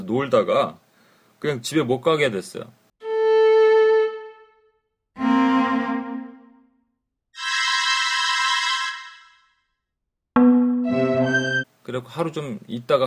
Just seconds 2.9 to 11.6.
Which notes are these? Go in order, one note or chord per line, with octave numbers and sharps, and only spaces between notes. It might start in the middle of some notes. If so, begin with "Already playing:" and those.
A4
A#3 C4
B5 C6 E6 G6 G#6 A#6
B3
C3 E5
G6